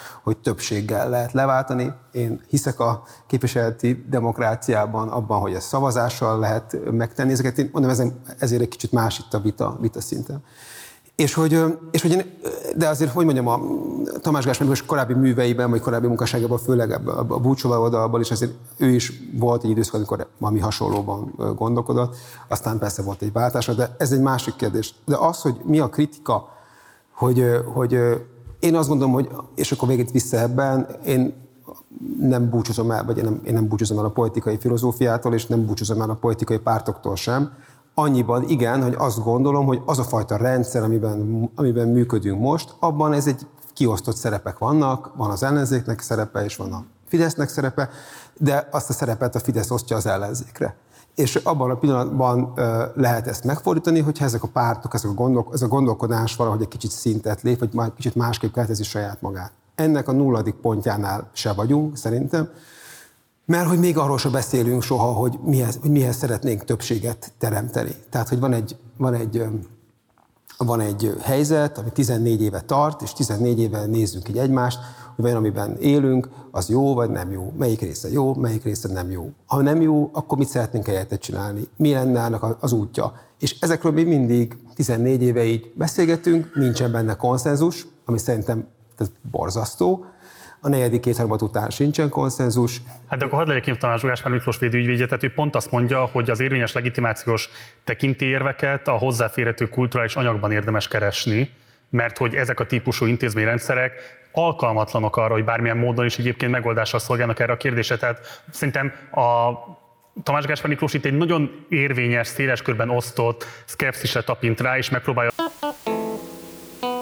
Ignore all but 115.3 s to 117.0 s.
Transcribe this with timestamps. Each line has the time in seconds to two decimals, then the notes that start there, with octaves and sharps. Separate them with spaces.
115.39 E4
115.63 D4
115.87 F2 E3 G#3 A3
116.83 B3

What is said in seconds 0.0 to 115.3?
hogy többséggel lehet leváltani. Én hiszek a képviseleti demokráciában abban, hogy ezt szavazással lehet megtenni. Ezeket én mondom, ezért egy kicsit más itt a vita, vita szinten. És hogy, és hogy én, de azért, hogy mondjam, a Tamás Gáspár korábbi műveiben, vagy korábbi munkásságában, főleg a, búcsóval oldalból is azért ő is volt egy időszak, amikor valami hasonlóban gondolkodott, aztán persze volt egy váltása, de ez egy másik kérdés. De az, hogy mi a kritika, hogy, hogy én azt gondolom, hogy, és akkor végét vissza ebben, én nem búcsúzom el, vagy én nem, én nem búcsúzom el a politikai filozófiától, és nem búcsúzom el a politikai pártoktól sem, Annyiban igen, hogy azt gondolom, hogy az a fajta rendszer, amiben, amiben működünk most, abban ez egy kiosztott szerepek vannak, van az ellenzéknek szerepe, és van a Fidesznek szerepe, de azt a szerepet a Fidesz osztja az ellenzékre. És abban a pillanatban lehet ezt megfordítani, hogyha ezek a pártok, ezek a gondol, ez a gondolkodás valahogy egy kicsit szintet lép, vagy már kicsit másképp keretezi saját magát. Ennek a nulladik pontjánál se vagyunk, szerintem. Mert hogy még arról sem beszélünk soha, hogy mihez, hogy mihez szeretnénk többséget teremteni. Tehát, hogy van egy, van egy van egy helyzet, ami 14 éve tart, és 14 éve nézzük így egymást, hogy vajon amiben élünk, az jó vagy nem jó, melyik része jó, melyik része nem jó. Ha nem jó, akkor mit szeretnénk helyette csinálni, mi lenne annak az útja. És ezekről mi mindig 14 éve így beszélgetünk, nincsen benne konszenzus, ami szerintem ez borzasztó, a negyedik kétharmad után sincsen konszenzus. Hát de akkor hadd legyek Tamás Gáspár Miklós védőügyvédje, tehát ő pont azt mondja, hogy az érvényes legitimációs tekintélyérveket a hozzáférhető kulturális anyagban érdemes keresni, mert hogy ezek a típusú intézményrendszerek alkalmatlanok arra, hogy bármilyen módon is egyébként megoldással szolgálnak erre a kérdésre. Tehát szerintem a Tamás Gáspár Miklós itt egy nagyon érvényes, széles körben osztott szkepszisre tapint rá, és megpróbálja